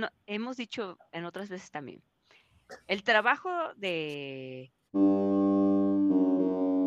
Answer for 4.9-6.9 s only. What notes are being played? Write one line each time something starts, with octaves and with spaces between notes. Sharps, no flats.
G2
F#2
F#2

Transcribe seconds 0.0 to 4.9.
hemos dicho en otras veces también. El trabajo de,